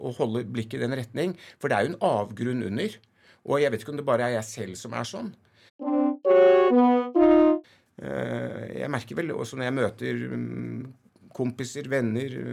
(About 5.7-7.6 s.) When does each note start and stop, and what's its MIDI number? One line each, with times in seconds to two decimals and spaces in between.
5.82 6.09 60
5.82 6.09 62
6.25 6.68 66
6.25 6.68 67
6.25 6.68 73
6.71 7.03 59
7.16 7.52 63
7.16 7.52 65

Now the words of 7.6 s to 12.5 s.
Eh, Jeg merker vel også når jeg møter mm, kompiser, venner,